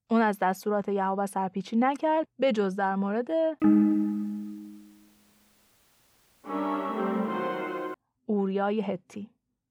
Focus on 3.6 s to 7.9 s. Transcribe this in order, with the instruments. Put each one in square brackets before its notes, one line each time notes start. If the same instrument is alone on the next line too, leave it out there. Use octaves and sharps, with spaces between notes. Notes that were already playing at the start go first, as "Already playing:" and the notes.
[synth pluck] G#3 D#4
[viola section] G3 C#4 D4 A#4 E5
G3 A3 C4
D#3 F#3 F4 C5 F#5 C6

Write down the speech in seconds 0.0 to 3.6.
اون از دستورات یهوه سرپیچی نکرد به جز در مورد